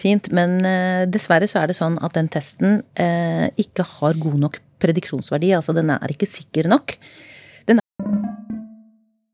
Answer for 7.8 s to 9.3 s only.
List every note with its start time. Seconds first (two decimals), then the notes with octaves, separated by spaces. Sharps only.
8.00 G3
8.06 G#3
8.13 G3
8.24 A#3
8.50 A3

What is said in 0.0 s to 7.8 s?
fint, men dessverre så er det sånn at den testen ikke har god nok prediksjonsverdi. Altså den er ikke sikker nok den